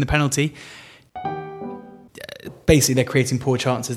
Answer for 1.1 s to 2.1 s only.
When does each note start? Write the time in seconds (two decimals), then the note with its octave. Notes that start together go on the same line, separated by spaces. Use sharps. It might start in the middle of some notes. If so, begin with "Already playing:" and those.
1.16 F#5
1.24 D#3 G4 G5
1.61 G3 B3